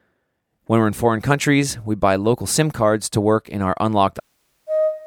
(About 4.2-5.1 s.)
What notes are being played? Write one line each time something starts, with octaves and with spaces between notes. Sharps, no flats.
D#5